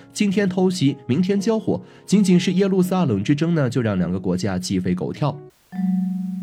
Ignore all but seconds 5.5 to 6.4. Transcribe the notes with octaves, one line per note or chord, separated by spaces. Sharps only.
F#3 G#3